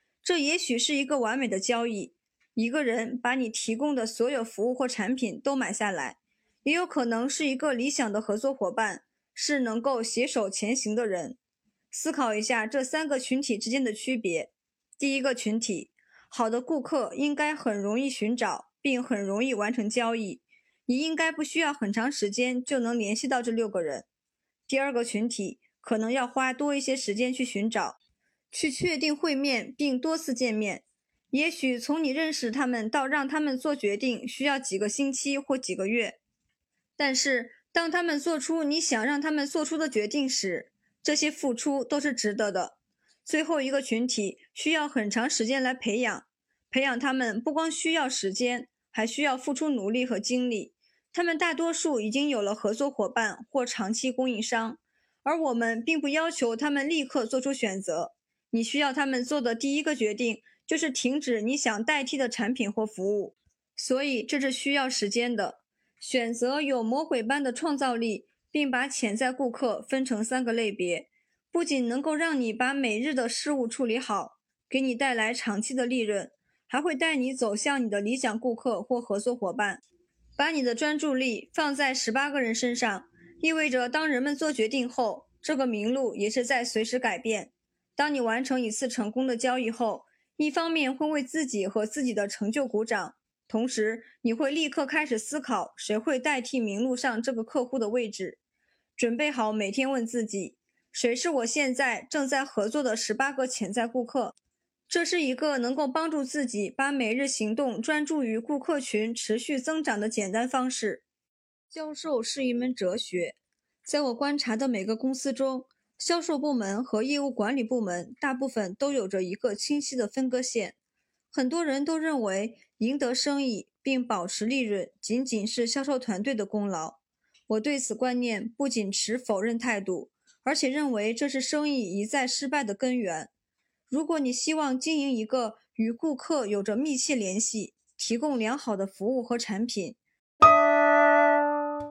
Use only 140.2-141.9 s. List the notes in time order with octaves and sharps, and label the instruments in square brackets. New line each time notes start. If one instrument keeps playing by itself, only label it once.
[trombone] D4 [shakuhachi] E5 [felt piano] D#6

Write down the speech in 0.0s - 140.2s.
这也许是一个完美的交易：一个人把你提供的所有服务或产品都买下来，也有可能是一个理想的合作伙伴，是能够携手前行的人。思考一下这三个群体之间的区别。第一个群体。好的顾客应该很容易寻找，并很容易完成交易。你应该不需要很长时间就能联系到这六个人。第二个群体可能要花多一些时间去寻找，去确定会面并多次见面。也许从你认识他们到让他们做决定需要几个星期或几个月。但是当他们做出你想让他们做出的决定时，这些付出都是值得的。最后一个群体需要很长时间来培养，培养他们不光需要时间，还需要付出努力和精力。他们大多数已经有了合作伙伴或长期供应商，而我们并不要求他们立刻做出选择。你需要他们做的第一个决定就是停止你想代替的产品或服务，所以这是需要时间的。选择有魔鬼般的创造力，并把潜在顾客分成三个类别。不仅能够让你把每日的事务处理好，给你带来长期的利润，还会带你走向你的理想顾客或合作伙伴。把你的专注力放在十八个人身上，意味着当人们做决定后，这个名录也是在随时改变。当你完成一次成功的交易后，一方面会为自己和自己的成就鼓掌，同时你会立刻开始思考谁会代替名录上这个客户的位置。准备好每天问自己。谁是我现在正在合作的十八个潜在顾客？这是一个能够帮助自己把每日行动专注于顾客群持续增长的简单方式。销售是一门哲学，在我观察的每个公司中，销售部门和业务管理部门大部分都有着一个清晰的分割线。很多人都认为赢得生意并保持利润仅仅是销售团队的功劳。我对此观念不仅持否认态度。而且认为这是生意一再失败的根源。如果你希望经营一个与顾客有着密切联系、提供良好的服务和产品、